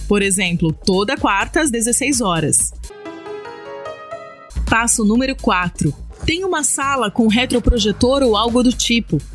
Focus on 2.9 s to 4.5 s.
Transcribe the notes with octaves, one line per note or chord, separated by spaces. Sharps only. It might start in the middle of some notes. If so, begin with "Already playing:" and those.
Already playing: G4 G#4
E4
G#4
A#4
C#5
D#5
E5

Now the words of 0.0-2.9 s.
Por exemplo, toda quarta às 16 horas.